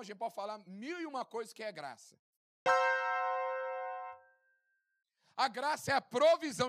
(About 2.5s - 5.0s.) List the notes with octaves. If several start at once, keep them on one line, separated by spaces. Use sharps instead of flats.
C5 F#5 A#5 C6 E6 G6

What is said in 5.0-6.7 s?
A graça é a provisão